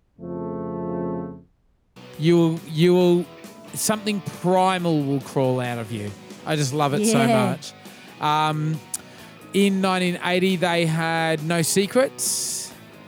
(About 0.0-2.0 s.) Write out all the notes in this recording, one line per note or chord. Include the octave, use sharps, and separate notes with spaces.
F2 C#3 F3 A3